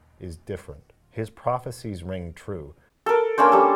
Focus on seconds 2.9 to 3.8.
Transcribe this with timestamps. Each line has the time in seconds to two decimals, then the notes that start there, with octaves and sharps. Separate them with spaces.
3.06 A4 A#4
3.38 A#3 C#4 D4 C5
3.52 G3 A4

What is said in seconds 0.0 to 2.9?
is different. His prophecies ring true,